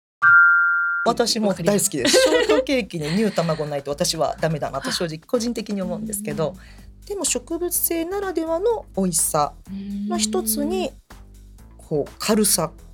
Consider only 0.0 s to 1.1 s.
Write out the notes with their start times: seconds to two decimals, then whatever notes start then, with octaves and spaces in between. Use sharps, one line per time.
0.22 D6 F6 G6